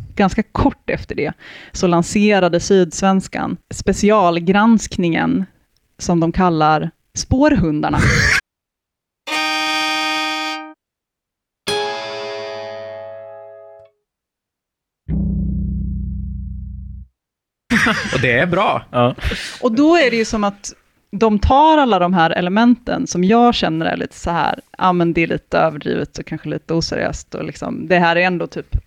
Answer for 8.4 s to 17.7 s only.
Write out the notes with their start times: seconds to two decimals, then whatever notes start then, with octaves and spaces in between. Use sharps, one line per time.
9.27 D#4 G5
11.68 G#4 C#5 E5 G#5 A5
15.08 F1 B1 E3 G3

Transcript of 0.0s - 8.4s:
ganska kort efter det så lanserade Sydsvenskan specialgranskningen, som de kallar Spårhundarna.